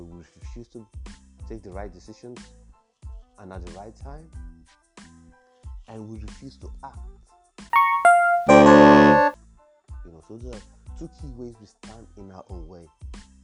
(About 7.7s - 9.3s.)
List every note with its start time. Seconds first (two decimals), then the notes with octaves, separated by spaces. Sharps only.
7.73 A#5 C#6
8.05 F5
8.49 D2 C5 D5 G5
8.66 D4 C5 C#5 A5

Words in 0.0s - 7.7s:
We refuse to take the right decisions and at the right time, and we refuse to act.